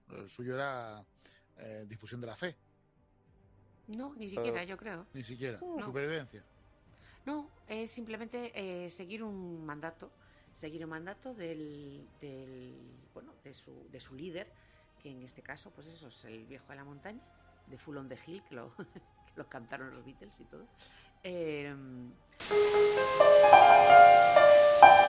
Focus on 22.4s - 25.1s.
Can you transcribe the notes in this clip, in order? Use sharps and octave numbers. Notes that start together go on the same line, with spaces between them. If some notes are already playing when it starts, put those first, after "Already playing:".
G#4
G#4
C5
D5
G#5
G5
F5
G5
F5
D5
G5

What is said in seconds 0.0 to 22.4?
El suyo era eh, difusión de la fe, No, ni siquiera, yo creo. ni siquiera. No. Supervivencia. No, es simplemente eh, seguir un mandato, seguir un mandato del, del bueno, de su, de su líder, que en este caso, pues eso es el viejo de la montaña, de Full on the Hill, que lo, que lo cantaron los Beatles y todo. Eh,